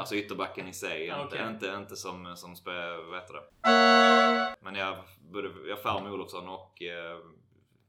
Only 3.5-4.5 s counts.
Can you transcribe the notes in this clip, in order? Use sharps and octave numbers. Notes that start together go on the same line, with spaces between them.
A#3 C#5 E5 F#5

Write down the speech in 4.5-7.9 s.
Men jag, både, jag Ferm Olofsson och uh,